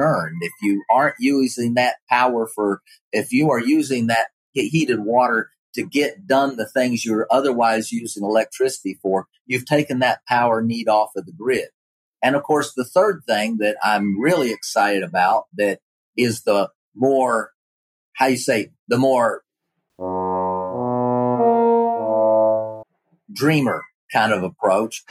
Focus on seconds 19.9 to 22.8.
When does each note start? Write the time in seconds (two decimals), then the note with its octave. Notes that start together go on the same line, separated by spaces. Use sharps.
20.01 F#2
20.71 B2
21.38 A#3
21.98 A2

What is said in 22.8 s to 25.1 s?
dreamer kind of approach.